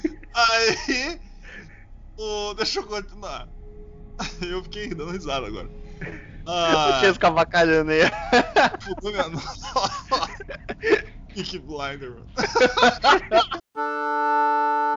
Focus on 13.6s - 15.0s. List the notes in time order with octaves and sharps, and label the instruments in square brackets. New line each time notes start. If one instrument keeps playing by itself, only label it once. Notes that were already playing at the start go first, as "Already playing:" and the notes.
[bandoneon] D4 A4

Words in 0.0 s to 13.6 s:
Aí. O, deixa eu continuar. Eu fiquei dando risada agora. Ah, Tinha ficava avacalhando aí. Fudeu minha Peaky Blinder, mano.